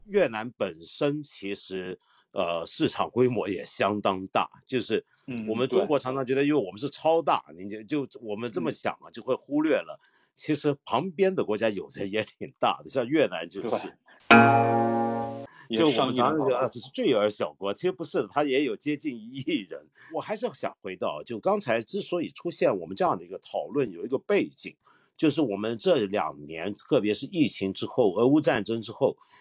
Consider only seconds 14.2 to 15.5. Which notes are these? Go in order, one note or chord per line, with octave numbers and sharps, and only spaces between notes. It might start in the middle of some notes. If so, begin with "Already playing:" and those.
A#2 C#3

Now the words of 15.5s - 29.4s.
就我们常说啊，这是坠儿小国，其实不是的，它也有接近一亿人。我还是想回到，就刚才之所以出现我们这样的一个讨论，有一个背景，就是我们这两年，特别是疫情之后、俄乌战争之后，